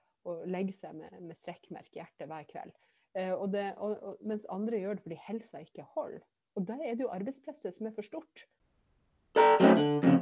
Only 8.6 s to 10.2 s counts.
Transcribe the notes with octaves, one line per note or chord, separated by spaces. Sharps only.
A4 D5 A#5
F#3 A3 C4 C#4 D#4 E4
D3
F2 A#2 C#3